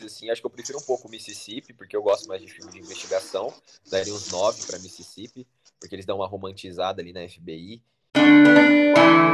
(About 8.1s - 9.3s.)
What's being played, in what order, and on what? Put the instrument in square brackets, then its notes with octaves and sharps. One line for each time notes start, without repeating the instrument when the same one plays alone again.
[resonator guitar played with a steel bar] D3 A3 D4
B3
D4
D3 E3 A3 E4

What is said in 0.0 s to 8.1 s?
assim. Acho que eu prefiro um pouco Mississippi, porque eu gosto mais de filme de investigação. Daria uns nove para Mississippi, porque eles dão uma romantizada ali na FBI.